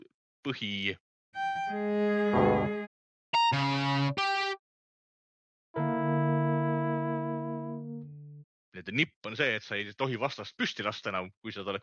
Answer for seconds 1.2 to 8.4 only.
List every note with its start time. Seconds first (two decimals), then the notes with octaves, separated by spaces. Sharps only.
1.36 G5
1.71 G#3 G#4
2.33 D2 G2 B2
3.35 A#5
3.53 C#3
4.18 G4
5.76 D3 A#3 E4 A#4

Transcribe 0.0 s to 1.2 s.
põhi